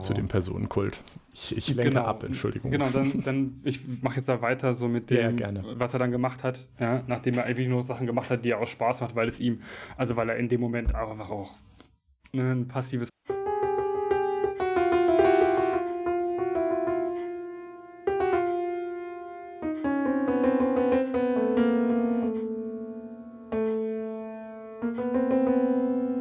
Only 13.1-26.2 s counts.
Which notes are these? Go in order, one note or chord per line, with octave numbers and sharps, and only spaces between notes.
G4
G#4
G4
G4
G#4
G4
G4
F#4
F4
F4
E4
G4
F#4
G4
F#4
F4
F4
F#4
E4
F4
F4
G4
F#4
F4
D#4
C#4
C4
B3
C4
C4
B3
C4
B3
A3
A#3
A#3
A3
A3
A#3
B3
C4
C4
B3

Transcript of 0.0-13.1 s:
zu dem Personenkult. Ich, ich lenke genau. ab, Entschuldigung. Genau, dann, dann ich mache jetzt da weiter so mit dem, ja, was er dann gemacht hat, ja, nachdem er eigentlich nur Sachen gemacht hat, die er aus Spaß macht, weil es ihm, also weil er in dem Moment einfach auch ne, ein passives